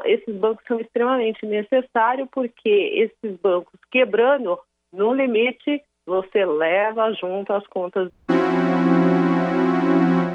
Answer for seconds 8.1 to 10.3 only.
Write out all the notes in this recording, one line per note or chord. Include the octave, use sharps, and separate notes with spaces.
F3 C4 C#4 E4 F#4